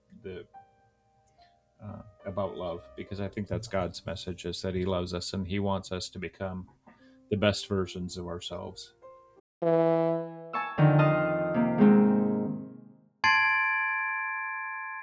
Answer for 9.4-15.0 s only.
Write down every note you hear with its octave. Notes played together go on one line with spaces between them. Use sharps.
E3
G#5 A5 C#6 E6
F2 D3 D#3
D#5 A5 C6 D#6 F6
C3 A#3
G#2 D#3 G#3 C4
A5 C6 G#6 A6 C7 D7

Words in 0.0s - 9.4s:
the uh, about love because I think that's God's message is that He loves us and He wants us to become the best versions of ourselves.